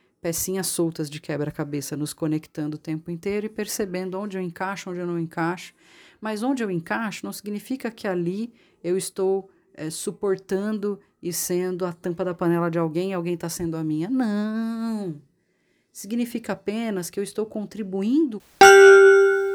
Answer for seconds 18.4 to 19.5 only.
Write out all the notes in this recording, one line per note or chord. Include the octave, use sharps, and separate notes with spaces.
G4 F6 F#6